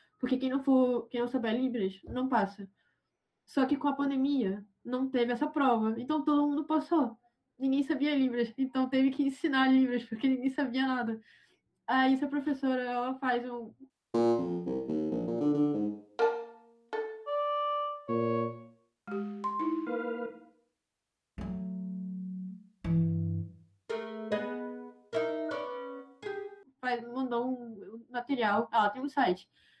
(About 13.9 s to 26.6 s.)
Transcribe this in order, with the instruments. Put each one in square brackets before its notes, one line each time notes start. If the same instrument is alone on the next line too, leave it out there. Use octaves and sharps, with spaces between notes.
[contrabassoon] A#2
F2
C2
D#2
A#1
A#2
D3
D3
G#2
[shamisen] A#3 A5
A4
[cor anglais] D5
[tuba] A#2 [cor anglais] C#5
[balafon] G#3 G4
[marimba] C6
[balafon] D#4 E4
[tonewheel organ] A#3 B4 F5
[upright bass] F#3 A3
G2 E3
[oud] A3 G#4 A#4
B3 G#4 D#5
D#4 E4 A#4
B3 C#4 D5
G4 G#4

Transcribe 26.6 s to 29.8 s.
Faz, mandou um material. Ela tem um site